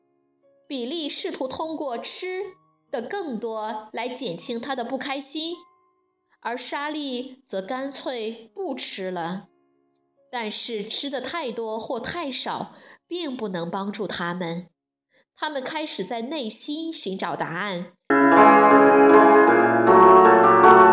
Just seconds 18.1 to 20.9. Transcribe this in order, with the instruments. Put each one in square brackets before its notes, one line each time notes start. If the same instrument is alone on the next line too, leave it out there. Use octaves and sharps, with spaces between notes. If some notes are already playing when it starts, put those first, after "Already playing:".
Already playing: [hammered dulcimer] C#3 E4
E3 G#3
C#3 G#4
E3 G#3
A#2
F#3 A3
A#2 A4
G4
F#3 A3 F#4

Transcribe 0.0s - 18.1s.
比利试图通过吃的更多来减轻他的不开心，而莎莉则干脆不吃了。但是吃的太多或太少，并不能帮助他们。他们开始在内心寻找答案。